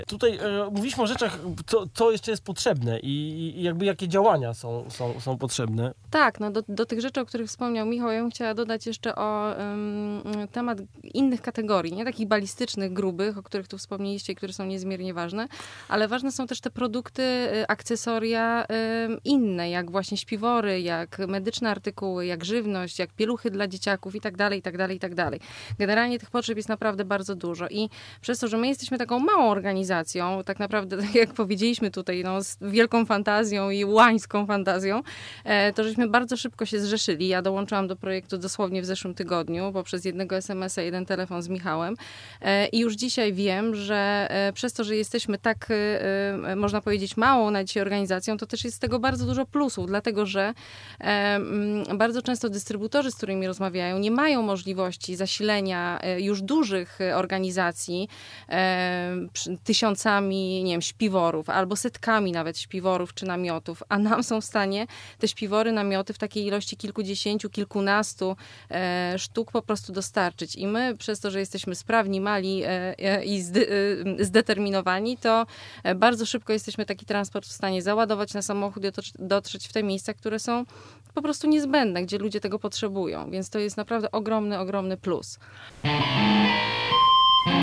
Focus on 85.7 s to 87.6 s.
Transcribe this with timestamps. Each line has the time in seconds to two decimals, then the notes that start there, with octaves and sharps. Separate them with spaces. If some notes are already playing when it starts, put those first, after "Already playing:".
85.85 D3
86.00 C3 B5
86.17 G#2 A4
86.45 B4 A#5
86.92 C6
87.46 F3 C#4